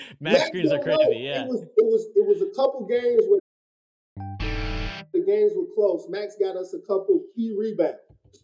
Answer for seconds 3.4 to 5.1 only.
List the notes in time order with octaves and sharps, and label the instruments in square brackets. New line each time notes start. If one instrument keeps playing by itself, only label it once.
[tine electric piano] G2 G5
[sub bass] D#1 [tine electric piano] G2 D#4 A4 [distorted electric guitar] E3 G3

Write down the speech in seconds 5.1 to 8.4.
the games were close. Max got us a couple key rebounds.